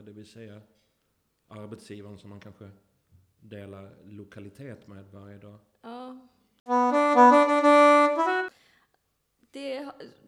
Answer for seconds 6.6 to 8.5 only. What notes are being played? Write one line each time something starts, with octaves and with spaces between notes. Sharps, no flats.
B3
D4
B3
D4
D4
D4
E4
F#4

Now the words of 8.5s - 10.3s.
Det,